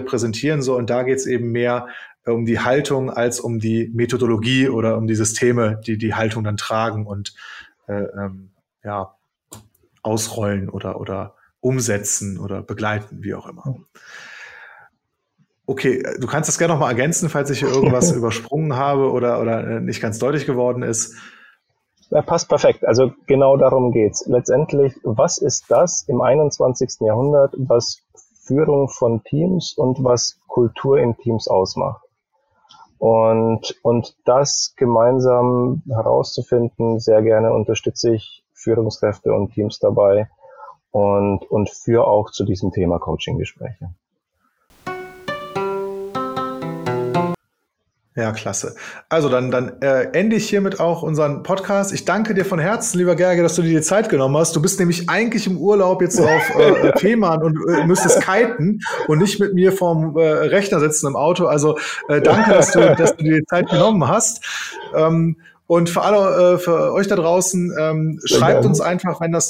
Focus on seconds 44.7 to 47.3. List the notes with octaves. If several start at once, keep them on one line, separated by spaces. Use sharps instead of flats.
F#4
D5
G3
C4
C4
E3
B2
F3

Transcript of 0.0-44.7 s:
repräsentieren soll. Und da geht es eben mehr um die Haltung als um die Methodologie oder um die Systeme, die die Haltung dann tragen und äh, ähm, ja, ausrollen oder, oder umsetzen oder begleiten, wie auch immer. Okay, du kannst das gerne noch mal ergänzen, falls ich hier irgendwas übersprungen habe oder, oder äh, nicht ganz deutlich geworden ist. Ja, passt perfekt. Also genau darum geht's. Letztendlich, was ist das im 21. Jahrhundert, was Führung von Teams und was Kultur in Teams ausmacht? Und, und das gemeinsam herauszufinden, sehr gerne unterstütze ich Führungskräfte und Teams dabei und, und führe auch zu diesem Thema Coaching-Gespräche.